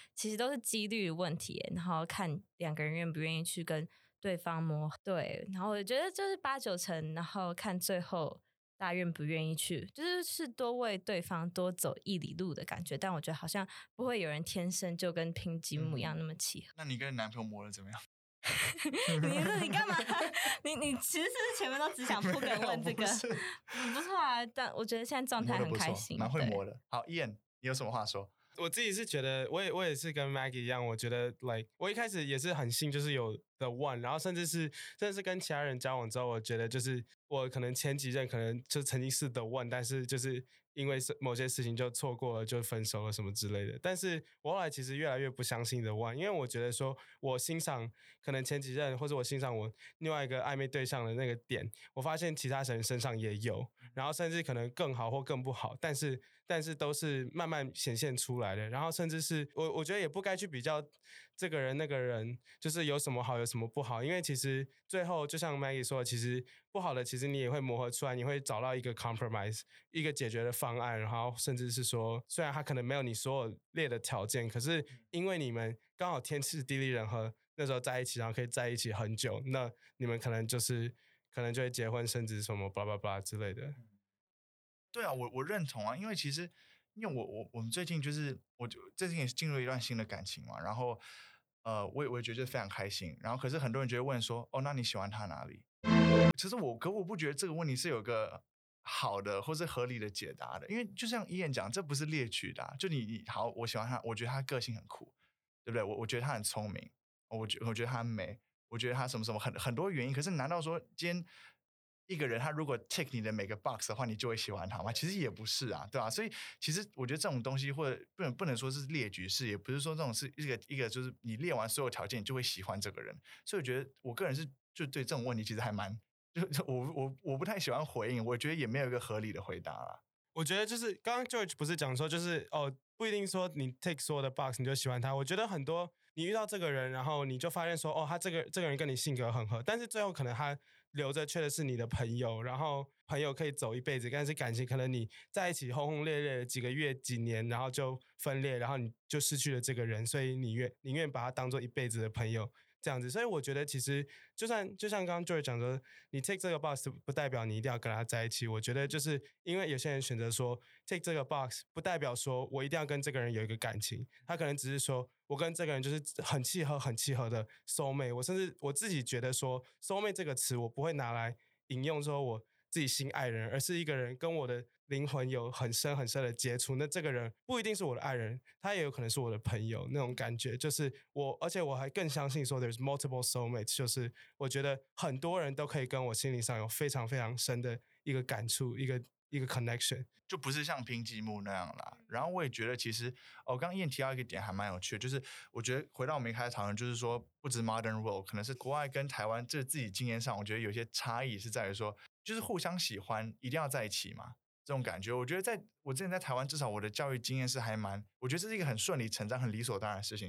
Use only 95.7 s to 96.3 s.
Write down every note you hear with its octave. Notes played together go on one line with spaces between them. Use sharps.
E2 E3 A3 C5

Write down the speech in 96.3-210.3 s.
其实我可我不觉得这个问题是有个。好的或是合理的解答的，因为就像伊燕讲，这不是列举的、就你你好，我喜欢他，我觉得他个性很酷，对不对？我我觉得他很聪明，我觉我觉得他很美，我觉得他什么什么很很多原因。可是难道说今天 一个人他如果 tick 你的每个 box 的话，你就会喜欢他吗？其实也不是啊，对吧、所以其实我觉得这种东西或者不能不能说是列举式，也不是说这种是一个一个就是你列完所有条件你就会喜欢这个人。所以我觉得我个人是就对这种问题其实还蛮。就 就我我我不太喜欢回应，我觉得也没有一个合理的回答啦。我觉得就是刚刚 George 不是讲说，就是哦，不一定说你 take 所有的 box 你就喜欢他。我觉得很多你遇到这个人，然后你就发现说，哦，他这个这个人跟你性格很合，但是最后可能他留着却的是你的朋友，然后朋友可以走一辈子，但是感情可能你在一起轰轰烈烈的几个月几年，然后就分裂，然后你就失去了这个人，所以你愿宁愿把他当做一辈子的朋友。这样子，所以我觉得其实就算就像刚刚 Joy 讲的，你 take 这个 box 不代表你一定要跟他在一起。我觉得就是因为有些人选择说 take 这个 box，不代表说我一定要跟这个人有一个感情，他可能只是说我跟这个人就是很契合、很契合的 soul mate。我甚至我自己觉得说 soul mate 这个词，我不会拿来 引用说我自己心爱人，而是一个人跟我的灵魂有很深很深的接触。那这个人不一定是我的爱人，他也有可能是我的朋友。那种感觉就是我，而且我还更相信说 there's multiple soulmates，就是我觉得很多人都可以跟我心灵上有非常非常深的一个感触，一个一个 connection。就不是像拼积木那样啦。然后我也觉得，其实哦，刚刚燕提到一个点还蛮有趣的，就是 我觉得回到我们一开始讨论，就是说不止 modern world，可能是国外跟台湾这自己经验上，我觉得有些差异是在于说，就是互相喜欢一定要在一起嘛。这种感觉，我觉得在我之前在台湾，至少我的教育经验是还蛮，我觉得这是一个很顺理成章、很理所当然的事情。